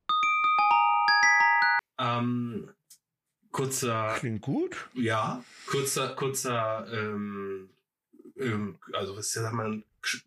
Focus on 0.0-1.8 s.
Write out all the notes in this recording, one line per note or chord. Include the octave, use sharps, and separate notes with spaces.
D#6
D7
D#6
G#5
A#5
G#6
B6
A#5
F#6